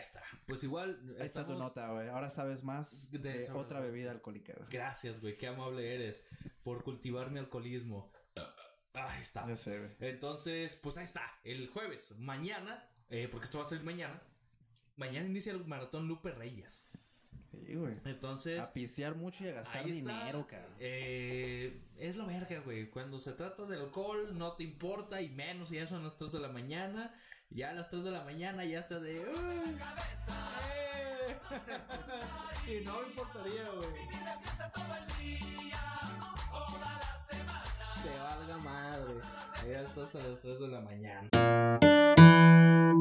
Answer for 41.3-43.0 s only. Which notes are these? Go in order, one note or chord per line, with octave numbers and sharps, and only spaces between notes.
A#2
D4
E3